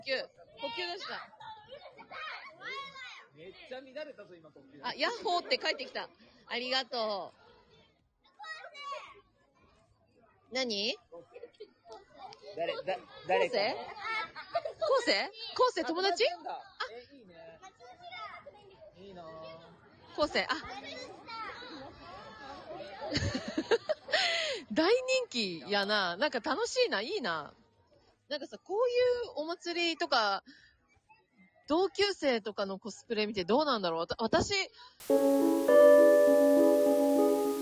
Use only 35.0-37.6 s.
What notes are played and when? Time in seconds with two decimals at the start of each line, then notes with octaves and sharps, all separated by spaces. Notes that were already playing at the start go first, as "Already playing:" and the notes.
35.10 C#4 A4 C#5
35.39 E4 G#4
35.68 C#4 B4 D5
35.98 E4 G#4
36.27 C#4
36.57 E4 G#4
36.86 C#4
37.15 E4 G#4
37.45 C#4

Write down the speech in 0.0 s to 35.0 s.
呼吸どうした？めっちゃ乱れたぞ、今、呼吸。あ、ヤッホーって帰ってきた。ありがとう。何？誰、だ、昴生？昴生？昴生？友達？え、いいね。いいな。昴生、あ。大人気やな。なんか楽しいな、いいな。なんかさ、こういうお祭りとか、同級生とかのコスプレ見てどうなんだろう私、